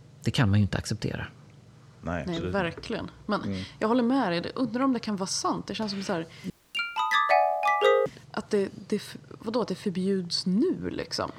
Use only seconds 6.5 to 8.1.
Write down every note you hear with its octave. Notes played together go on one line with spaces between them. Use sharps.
F6 D7 F7
A5 B5 D#6
D6 D#6 G#6 A6 B6
D5 E5 F#5 G#5
G#5 D6 B6
G#4 A#4 C5 D#6 B6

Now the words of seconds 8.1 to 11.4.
att det, det, vadå, att det förbjuds nu liksom.